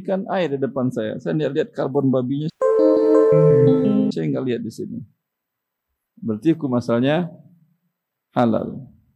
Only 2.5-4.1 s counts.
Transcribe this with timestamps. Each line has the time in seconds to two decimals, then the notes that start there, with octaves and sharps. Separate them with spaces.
2.62 A4 C5
2.79 D#4
2.97 D#4
3.15 C5
3.32 D#3
3.50 C3
3.67 C4
3.85 G#3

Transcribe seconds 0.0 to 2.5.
kan air di depan saya. Saya tidak lihat karbon babinya,